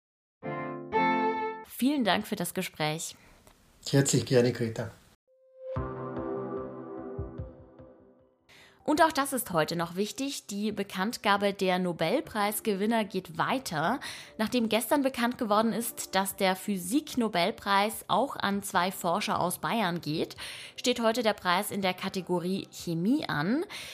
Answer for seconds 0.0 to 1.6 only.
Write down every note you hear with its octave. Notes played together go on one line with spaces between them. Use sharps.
D3 A3 C4 F4
F3 A3 C4 F4 A4